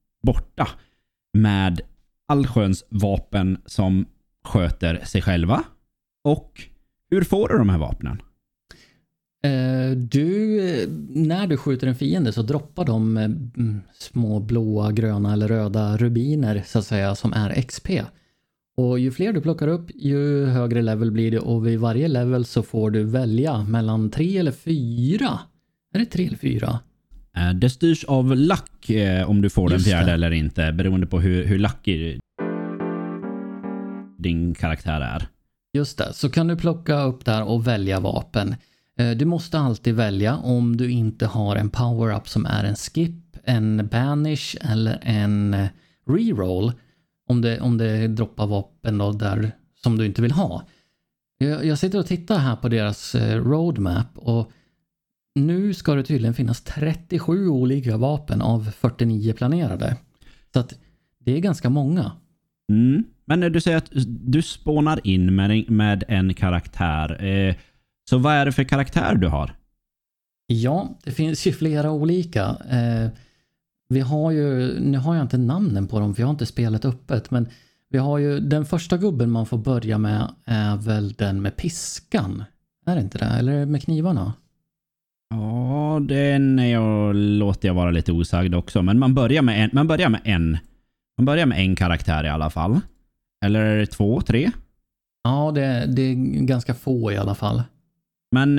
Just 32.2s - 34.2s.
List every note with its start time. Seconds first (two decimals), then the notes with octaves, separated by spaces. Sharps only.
32.39 F3 A3 D4 G4 B4
32.80 F3 A3 D4 G4 B4
33.22 G3 A#3 C#4
33.63 G3 A#3 C#4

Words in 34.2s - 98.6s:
din karaktär är. Just det, så kan du plocka upp där och välja vapen. Eh, Du måste alltid välja om du inte har en power-up som är en skip, en banish eller en reroll. Om det, om det droppar vapen då där som du inte vill ha. Jag, jag sitter och tittar här på deras eh, roadmap och nu ska det tydligen finnas 37 olika vapen av 49 planerade. Så att det är ganska många. Mm. Men när du säger att du spånar in med en, med en karaktär. Eh, så vad är det för karaktär du har? Ja, det finns ju flera olika. Eh, vi har ju, nu har jag inte namnen på dem för jag har inte spelat öppet, men vi har ju den första gubben man får börja med är väl den med piskan. Är det inte det? Eller med knivarna? Ja, den är jag, låter jag vara lite osagd också. Men man börjar med en, man börjar med en, man börjar med en karaktär i alla fall. Eller är det två, tre? Ja, det, det är ganska få i alla fall. Men